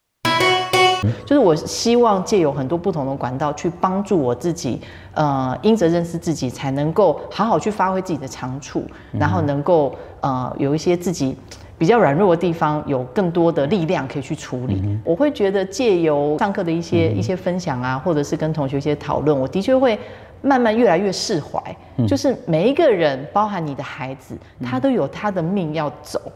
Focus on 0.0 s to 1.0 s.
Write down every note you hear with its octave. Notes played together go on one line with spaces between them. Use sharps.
E4
F#4
F#4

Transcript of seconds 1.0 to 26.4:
嗯、就是我希望借有很多不同的管道，去帮助我自己。呃，因着认识自己，才能够好好去发挥自己的长处，然后能够呃有一些自己。比较软弱的地方，有更多的力量可以去处理。嗯、我会觉得借由上课的一些、嗯、一些分享啊，或者是跟同学一些讨论，我的确会慢慢越来越释怀。嗯、就是每一个人，包含你的孩子，他都有他的命要走。